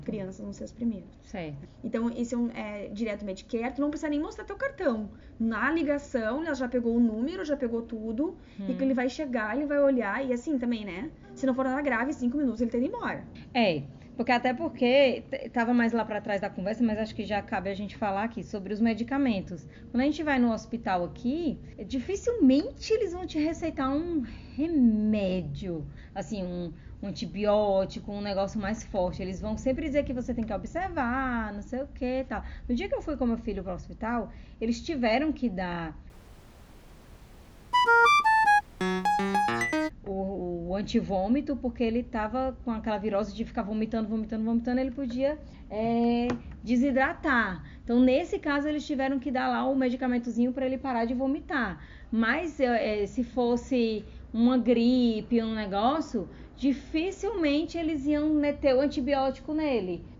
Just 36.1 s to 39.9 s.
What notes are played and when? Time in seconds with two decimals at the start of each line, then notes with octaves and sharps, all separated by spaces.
37.74 B5
37.87 A#4
38.05 D6
38.25 A5
38.46 G#5
38.81 F#3
39.05 G#5
39.19 G3
39.35 G#5
39.48 A#2
39.61 B6
39.73 D#4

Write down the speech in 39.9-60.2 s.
o, o antivômito, porque ele tava com aquela virose de ficar vomitando, vomitando, vomitando, ele podia é, desidratar. Então, nesse caso, eles tiveram que dar lá o medicamentozinho para ele parar de vomitar. Mas é, se fosse uma gripe, um negócio, dificilmente eles iam meter o antibiótico nele.